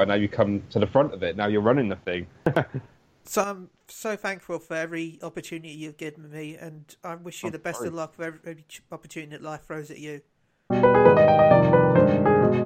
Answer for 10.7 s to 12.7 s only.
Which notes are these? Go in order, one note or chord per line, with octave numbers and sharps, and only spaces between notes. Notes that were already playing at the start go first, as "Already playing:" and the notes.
Already playing: B2 G3
B4
G#4
G#2 D#3 G3 B4
D#5
G5
D#5
F2 C3 D#3 G3 D5
B4
G2 D#3 G#3 C5
G#4
B2 G#3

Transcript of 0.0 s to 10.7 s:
Now you come to the front of it. Now you're running the thing. So I'm so thankful for every opportunity you've given me, and I wish you I'm the best sorry. of luck for every, every opportunity that life throws at you.